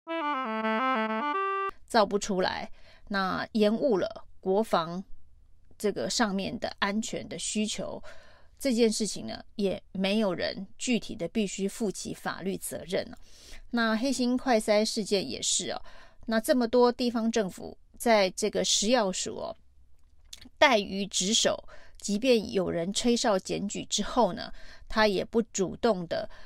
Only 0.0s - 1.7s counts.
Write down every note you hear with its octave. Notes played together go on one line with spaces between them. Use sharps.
E4
D4
C4
A3
A3
C4
A3
A3
D4
G4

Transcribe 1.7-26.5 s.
造不出来，那延误了国防这个上面的安全的需求，这件事情呢，也没有人具体的必须负起法律责任了。那黑心快筛事件也是哦，那这么多地方政府在这个食药署哦，怠于职守，即便有人吹哨检举之后呢，他也不主动的